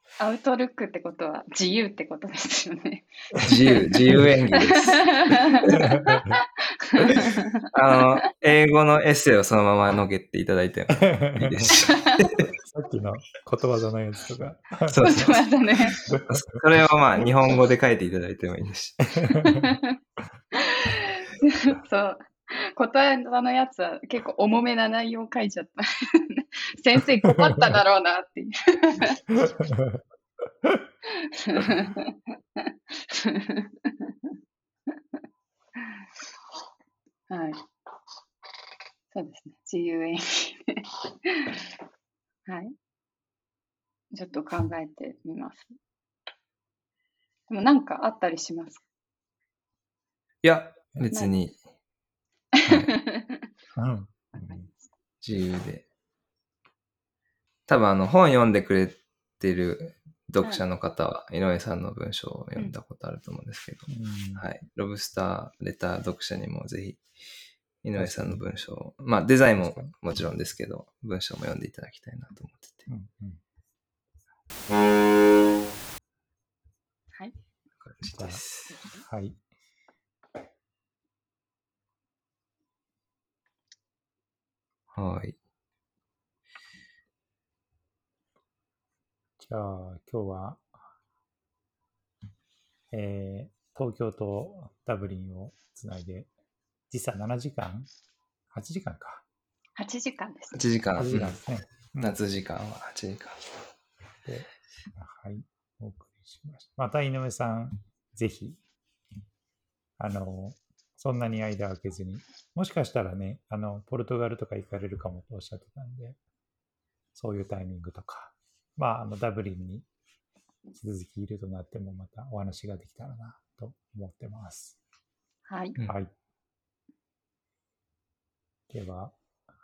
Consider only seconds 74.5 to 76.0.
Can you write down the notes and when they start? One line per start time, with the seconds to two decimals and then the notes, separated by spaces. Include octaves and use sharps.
74.70 G#2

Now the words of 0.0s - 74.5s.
アウトルックってことは自由ってことですよね。自由、 自由演技です。あの、英語のエッセイをそのままのけていただいてもいいですし。さっきのことわざのやつとか。そうそね。それをまあ、日本語で書いていただいてもいいですし。そう。ことわざのやつは結構重めな内容を書いちゃった。先生困っただろうなっていう。はい。そうですね。自由演技で。はい。ちょっと考えてみます。でもなんかあったりします？いや、別にうん。自由で。多分あの、本読んでくれてる読者の方は井上さんの文章を読んだことあると思うんですけど、うん。はい。ロブスターレター読者にもぜひ、井上さんの文章を、まあデザインももちろんですけど、文章も読んでいただきたいなと思ってて、うんうん。